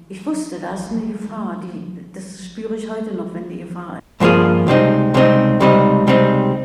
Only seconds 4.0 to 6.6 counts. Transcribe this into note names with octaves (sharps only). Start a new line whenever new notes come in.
G2 F3 A#3 F4 G#4
C#2 C3 G3 C4 D#4
C#2 C3 G3 C4 D#4
C#2 C3 G3 C4 D#4
C#2 C3 G3 C4 D#4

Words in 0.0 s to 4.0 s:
Ich wusste, da ist eine Gefahr, die, das spüre ich heute noch, wenn die Gefahr